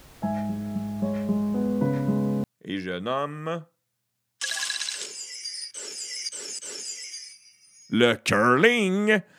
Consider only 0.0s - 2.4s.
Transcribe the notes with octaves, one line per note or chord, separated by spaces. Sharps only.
G#2 E5 G#5
G#3
G#2
G#3 C#5
G#3
B3
C#3 B4
G#3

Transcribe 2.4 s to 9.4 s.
Et je nomme le curling.